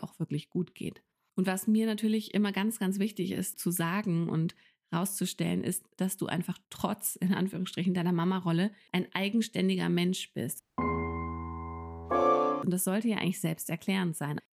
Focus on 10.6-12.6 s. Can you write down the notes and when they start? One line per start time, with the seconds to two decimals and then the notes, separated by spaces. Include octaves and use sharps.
10.78 E2 C6 C7
12.11 D3 C4 F4 C#5 D6